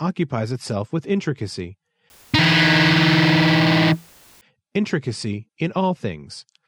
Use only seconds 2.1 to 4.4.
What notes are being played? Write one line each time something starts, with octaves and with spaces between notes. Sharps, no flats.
E3 D#4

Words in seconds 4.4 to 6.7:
Intricacy in all things.